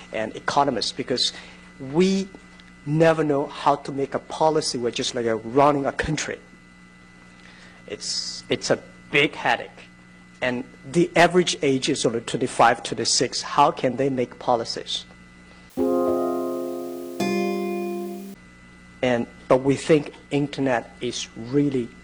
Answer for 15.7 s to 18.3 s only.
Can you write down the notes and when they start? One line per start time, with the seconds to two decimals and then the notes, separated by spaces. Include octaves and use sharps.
15.77 C4 F4 G#4
16.06 F4 D#5 E5
17.20 G3 F4